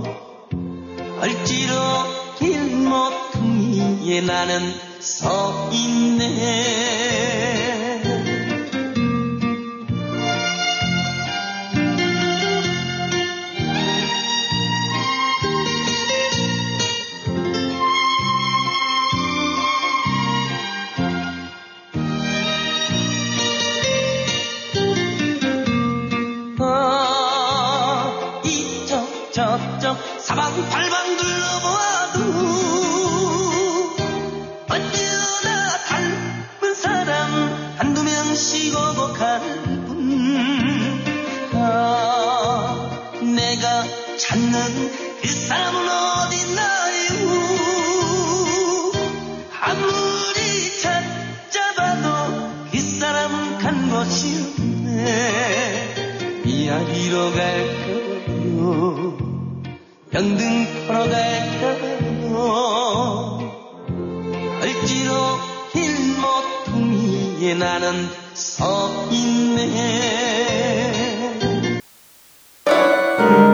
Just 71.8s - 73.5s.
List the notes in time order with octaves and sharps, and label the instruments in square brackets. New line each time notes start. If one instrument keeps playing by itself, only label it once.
[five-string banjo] E4 C#5 D5 [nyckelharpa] F#5
[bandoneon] D3 A#4 [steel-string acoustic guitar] G3 G#3 G4